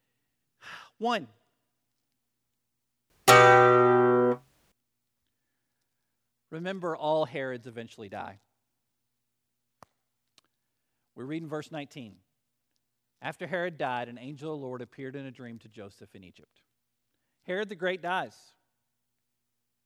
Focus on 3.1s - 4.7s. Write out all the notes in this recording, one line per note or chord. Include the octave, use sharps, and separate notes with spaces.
B2 G4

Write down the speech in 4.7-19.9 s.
remember all Herods eventually die. We read in verse 19. After Herod died, an angel of the Lord appeared in a dream to Joseph in Egypt. Herod the Great dies.